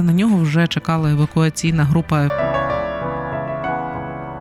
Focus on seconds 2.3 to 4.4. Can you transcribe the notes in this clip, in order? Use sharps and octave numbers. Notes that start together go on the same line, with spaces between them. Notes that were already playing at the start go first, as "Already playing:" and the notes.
Already playing: C#2 C#5 D5
C#3 E3 B3 E5
C#5
C#2 D5
C#3 E3 B3
C#2 E5
E5
C#3 E3 B3 F#5
C#2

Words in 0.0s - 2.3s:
на нього вже чекала евакуаційна група